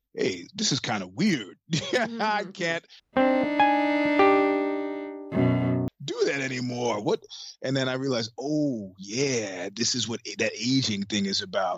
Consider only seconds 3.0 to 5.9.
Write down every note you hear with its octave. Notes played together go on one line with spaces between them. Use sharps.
C4 D4 D#4
G#5
G4
F#2 B2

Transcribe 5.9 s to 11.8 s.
do that anymore. What? And then I realized, oh yeah, this is what that aging thing is about.